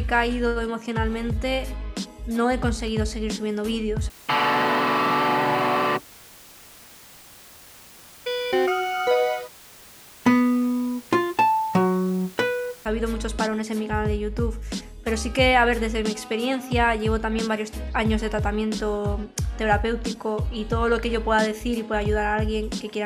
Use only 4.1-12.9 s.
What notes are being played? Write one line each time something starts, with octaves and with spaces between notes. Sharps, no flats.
B2 D3
B4 D7
C4 F#4
F#5 D#6 F6
B4 D#5
B3
F4
A5
F#3
B4